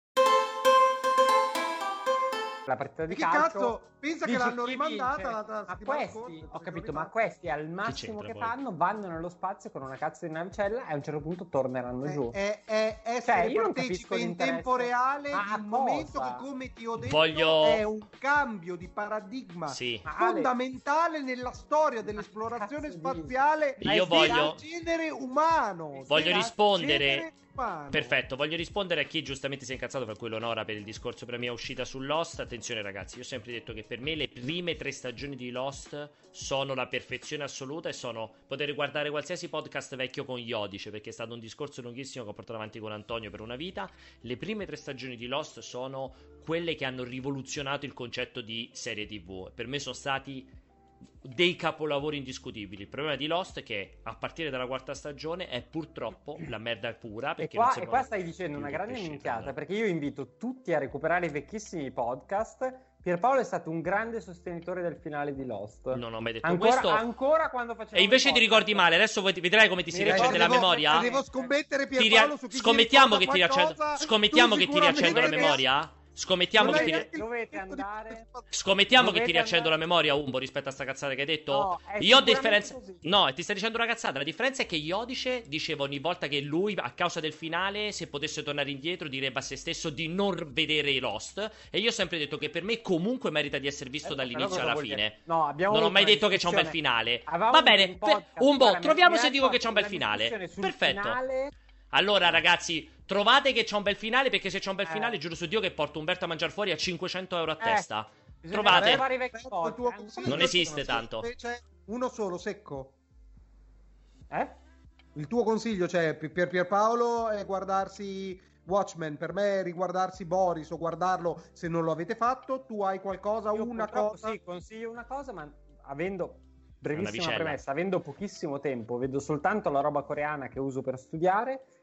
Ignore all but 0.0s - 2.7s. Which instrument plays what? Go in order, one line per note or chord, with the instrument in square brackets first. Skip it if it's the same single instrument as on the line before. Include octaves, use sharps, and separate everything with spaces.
[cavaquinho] C5
A4
C5
C5
C5
A4
E4
G4
C5
A4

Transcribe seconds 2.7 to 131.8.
la partita di Che calcio. cazzo? Pensa che l'hanno rimandata la- la Ma settimana questi, scorsa, ho capito, ma questi al massimo che fanno vanno nello spazio con una cazzo di navicella e a un certo punto torneranno È, giù. è, è essere Cioè, io non partecipe capisco in tempo reale Ma di a un momento che, come ti ho detto, Voglio- è un cambio di paradigma Sì. Ma Ale, fondamentale nella storia dell'esplorazione spaziale Io del voglio- genere umano. Voglio Del rispondere- genere umano. Perfetto, voglio rispondere a chi giustamente si è incazzato per quello Nora per il discorso per la mia uscita su Lost. Attenzione ragazzi, io ho sempre detto che per me le prime tre stagioni di Lost sono la perfezione assoluta e sono potete guardare qualsiasi podcast vecchio con Iodice perché è stato un discorso lunghissimo che ho portato avanti con Antonio per una vita. Le prime tre stagioni di Lost sono quelle che hanno rivoluzionato il concetto di serie TV. Per me sono stati dei capolavori indiscutibili. Il problema di Lost è che a partire dalla quarta stagione è purtroppo la merda pura. E Perché qua, e qua stai dicendo una grande minchiata perché io invito tutti a recuperare i vecchissimi podcast. Pierpaolo è stato un grande sostenitore del finale di Lost. Non ho mai detto ancora, questo. ancora quando faceva E invece ti ricordi male, adesso vedrai come ti si riaccende la memoria. Devo scommettere Ti ria- Pierpaolo su chi scommettiamo che ti riaccendo, qualcosa, scommettiamo che ti riaccendo la ne- memoria. Scommettiamo Non che ti, Dovete andare- scommettiamo che ti Dovete riaccendo la andare- memoria, Umbo, rispetto a sta cazzata che hai detto. No, Io differenza. così. No, e ti stai dicendo una cazzata. La differenza è che Iodice diceva ogni volta che lui, a causa del finale, se potesse tornare indietro, direbbe a se stesso di non vedere i Lost. E io ho sempre detto che per me comunque merita di essere visto Eh, dall'inizio alla fine. No, abbiamo Non ho mai detto che c'è un bel finale. Avevamo Va bene, un podcast, fe- Umbo, troviamo se dico che c'è un bel finale. Perfetto. finale. Allora, ragazzi, trovate che c'è un bel finale. Perché se c'è un bel Eh. finale, giuro su Dio che porto Umberto a mangiare fuori a 500 euro a Eh, testa. bisogna Trovate. tuo Eh, consiglio. Non esiste tanto. C'è, Uno solo, secco. Eh? Il tuo consiglio, cioè, per Pierpaolo è guardarsi Watchmen, per me riguardarsi Boris o guardarlo se non lo avete fatto. Tu hai qualcosa, Io una cosa? Sì, consiglio una cosa, ma avendo brevissima premessa, avendo pochissimo tempo, vedo soltanto la roba coreana che uso per studiare